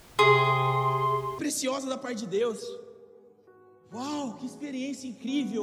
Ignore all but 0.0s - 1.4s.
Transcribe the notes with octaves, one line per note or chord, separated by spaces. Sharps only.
C3 G#4 C6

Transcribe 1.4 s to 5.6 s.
preciosa da parte de Deus. Uau, que experiência incrível!